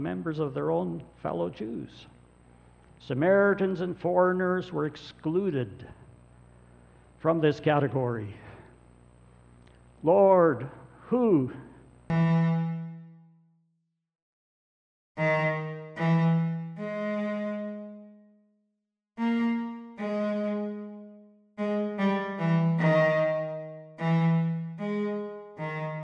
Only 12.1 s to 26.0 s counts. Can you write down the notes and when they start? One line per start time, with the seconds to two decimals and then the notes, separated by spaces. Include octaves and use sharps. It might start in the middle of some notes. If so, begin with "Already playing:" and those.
Already playing: E3
15.18 D#3
15.97 E3
16.78 G#3
19.18 A#3
19.98 G#3
21.58 G#3
21.98 G3
22.38 E3
22.79 D#3
23.99 E3
24.79 G#3
25.58 D#3